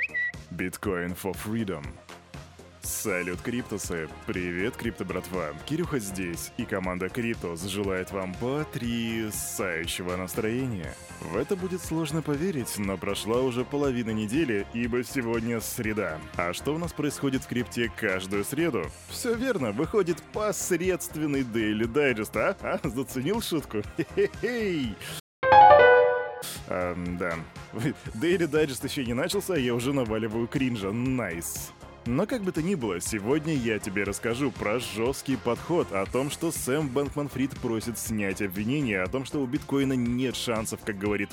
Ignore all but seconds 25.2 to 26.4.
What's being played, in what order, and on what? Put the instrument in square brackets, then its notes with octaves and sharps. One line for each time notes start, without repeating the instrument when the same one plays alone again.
[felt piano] C5
G#5
F#5
D5
B4